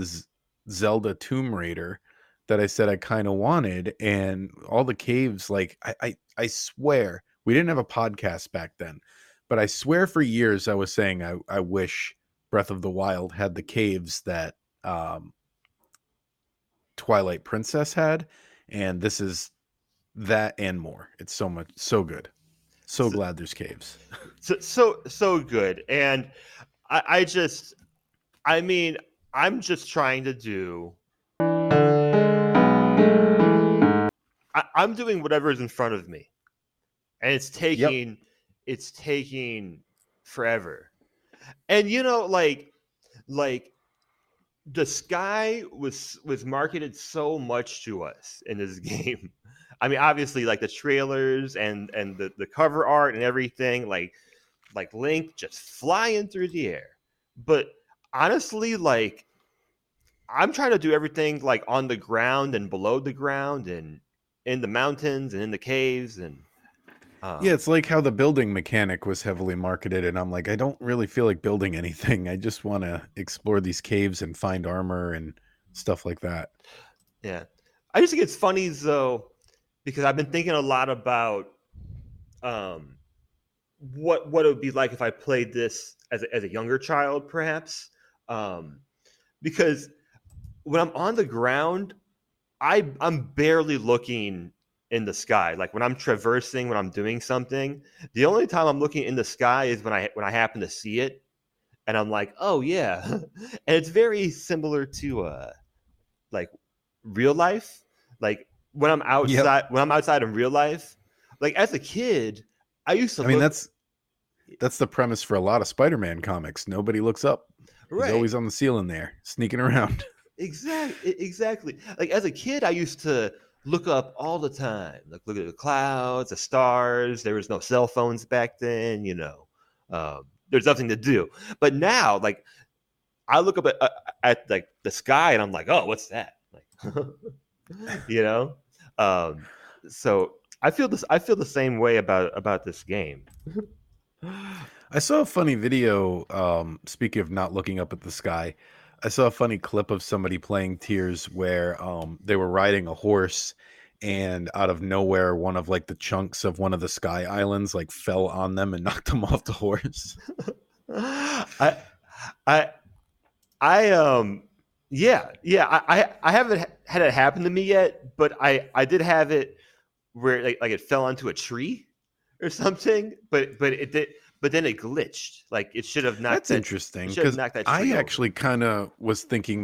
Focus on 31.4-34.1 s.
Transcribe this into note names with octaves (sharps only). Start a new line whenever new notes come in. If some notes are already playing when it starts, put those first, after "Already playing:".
Already playing: E3 D4
D3
G#3
B1 B3
G#3 A3
E3
G#2